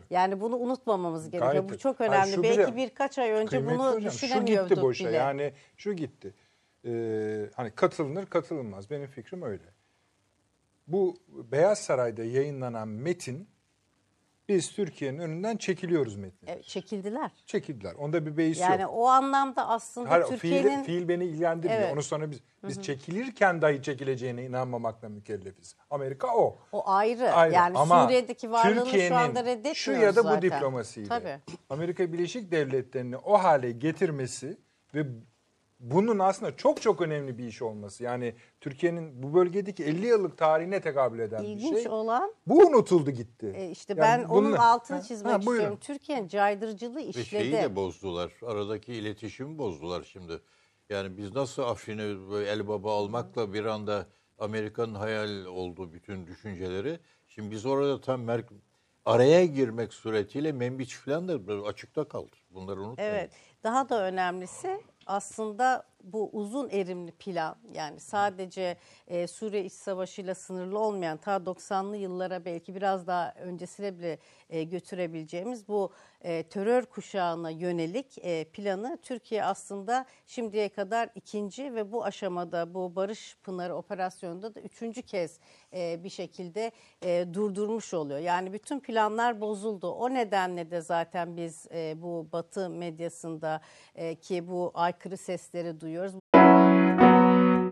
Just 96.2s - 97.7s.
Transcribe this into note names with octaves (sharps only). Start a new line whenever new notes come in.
F#3 C#4 E4 B4
F#3 B3 F#4